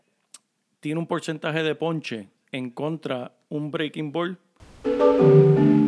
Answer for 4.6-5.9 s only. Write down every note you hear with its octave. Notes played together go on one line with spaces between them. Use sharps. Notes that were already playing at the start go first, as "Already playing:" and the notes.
B3 C#4 A4 B4
G#4 B4 D5 A5 D6
D3 D#3 F3 B3 G4
A3 B3 D4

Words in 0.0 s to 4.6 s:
tiene un porcentaje de ponche en contra un breaking ball